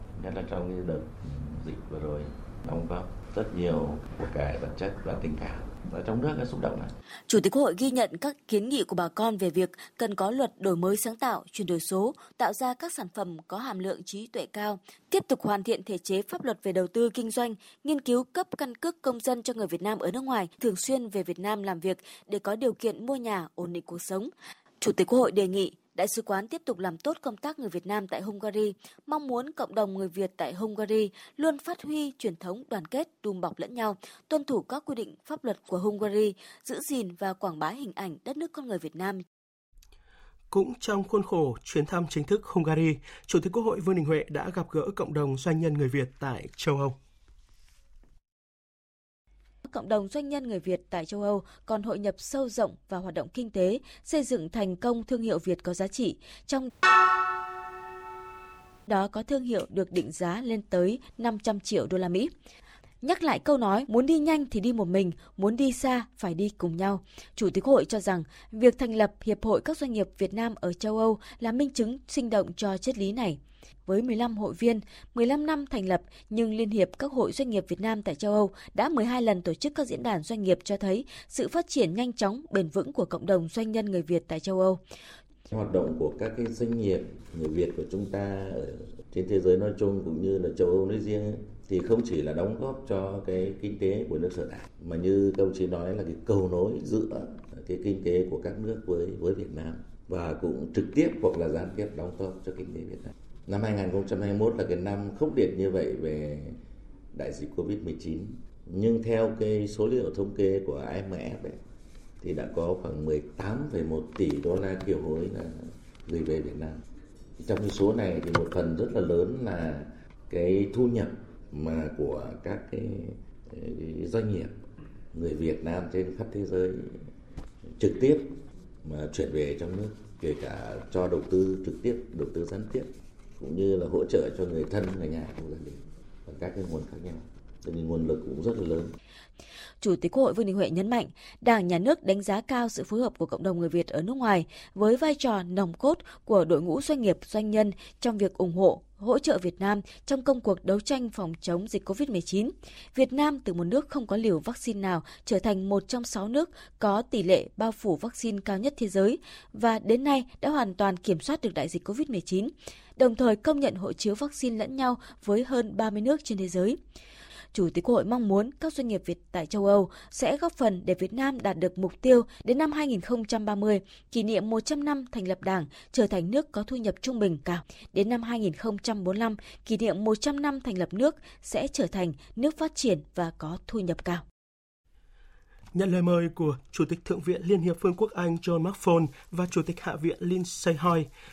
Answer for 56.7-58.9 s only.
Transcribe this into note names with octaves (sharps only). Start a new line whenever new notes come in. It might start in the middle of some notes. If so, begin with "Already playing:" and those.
F#4 A5 E6